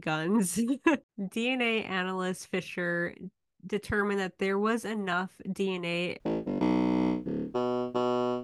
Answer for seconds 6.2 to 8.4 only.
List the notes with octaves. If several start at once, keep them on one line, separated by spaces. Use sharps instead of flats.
A1
G1
B1
D1
B2
B2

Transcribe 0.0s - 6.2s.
guns. DNA analyst Fisher determined that there was enough DNA